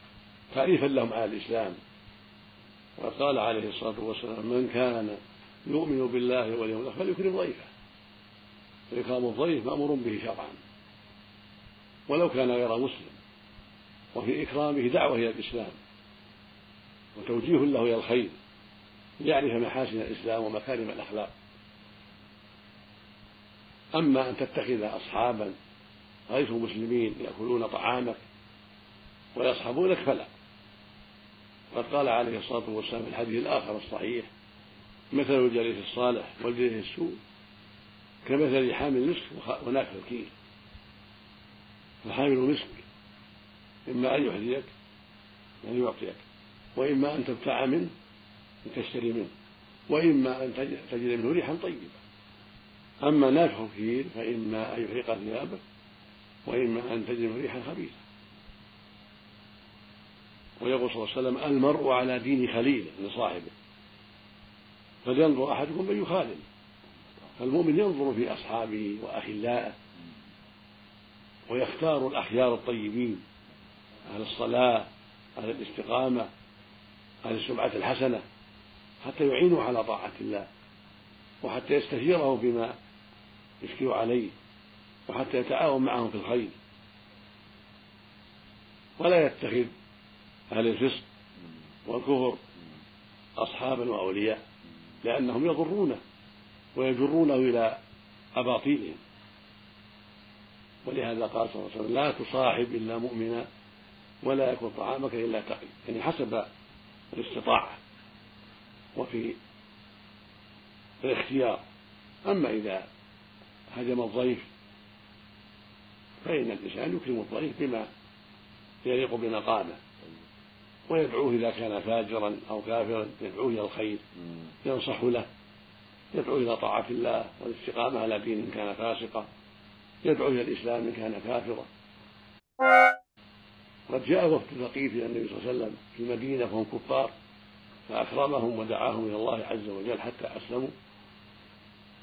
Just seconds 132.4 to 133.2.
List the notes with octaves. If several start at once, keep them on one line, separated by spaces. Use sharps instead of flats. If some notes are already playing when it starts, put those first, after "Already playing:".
C4 D#5 F5 F#5